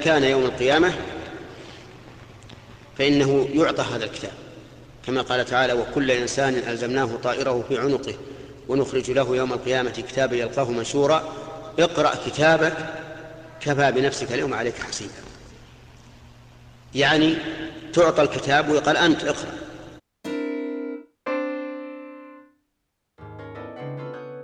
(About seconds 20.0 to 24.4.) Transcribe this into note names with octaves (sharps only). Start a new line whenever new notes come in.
C4 D4 E4 A#4
C4 D4 C5
D#2 G#2
C#4 F4 A#4 C#5
B3 E4 A4 D5 D#5
C#3 G#3 C4 D4 B4 F#5
B3 C#4 F4 A4 B4
C#5 F#5 D#6 F#6 G6